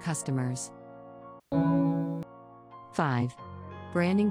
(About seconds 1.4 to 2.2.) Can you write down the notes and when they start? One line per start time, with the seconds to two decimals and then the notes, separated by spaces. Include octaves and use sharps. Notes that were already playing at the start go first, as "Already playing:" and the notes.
1.52 E3 C#4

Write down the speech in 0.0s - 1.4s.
customers.